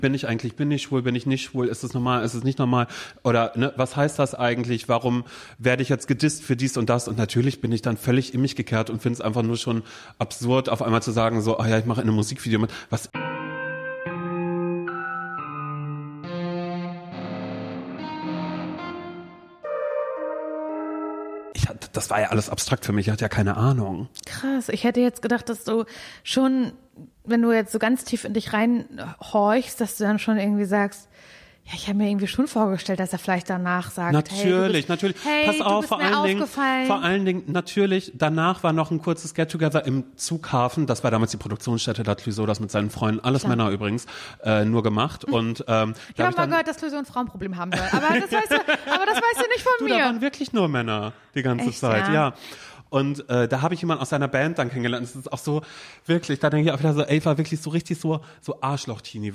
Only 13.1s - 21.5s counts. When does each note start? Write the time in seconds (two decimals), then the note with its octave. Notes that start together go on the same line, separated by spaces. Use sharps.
13.15 D#3 C4 A#4 B4
13.34 C5
14.06 F3 G#5 D#6
14.88 G5 E6 F#6
15.38 D3 D#6
16.24 F3
17.12 F#3 C4
17.99 D#4 A#5
18.23 F2 D#4
18.78 F4
19.64 A#4 C5 D5 D#5
20.18 D#4
20.69 G#4 E5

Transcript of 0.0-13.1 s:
bin ich eigentlich, bin ich schwul, bin ich nicht schwul, ist es normal, ist es nicht normal? Oder ne, was heißt das eigentlich, warum werde ich jetzt gedisst für dies und das? Und natürlich bin ich dann völlig in mich gekehrt und finde es einfach nur schon absurd, auf einmal zu sagen so, ah ja, ich mache in einem Musikvideo mit, was